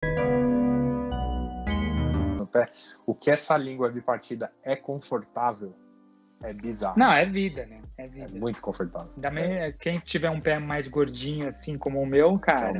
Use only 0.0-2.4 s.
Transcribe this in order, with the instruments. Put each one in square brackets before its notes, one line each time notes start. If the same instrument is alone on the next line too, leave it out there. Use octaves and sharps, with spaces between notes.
[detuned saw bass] E1 [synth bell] D#3 B4 G#6
[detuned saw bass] C#2 [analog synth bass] B3 [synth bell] B4 D5 F5
[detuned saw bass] B1 [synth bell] F#5
[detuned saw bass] D#2 [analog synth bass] G#3 [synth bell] B6 C#7 G7
[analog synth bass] B2
[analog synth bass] G2 [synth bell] D4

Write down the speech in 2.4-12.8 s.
no pé, o que essa língua bipartida é confortável é bizarro. Não, é vida, né? É é vida. muito confortável. Ainda mais quem tiver um pé mais gordinho assim como o meu, cara, É o